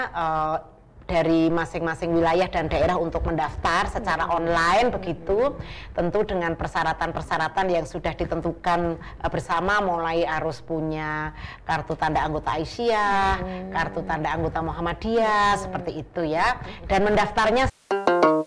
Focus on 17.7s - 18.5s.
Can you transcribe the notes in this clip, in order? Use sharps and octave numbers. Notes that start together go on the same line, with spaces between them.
G3
F3
D#3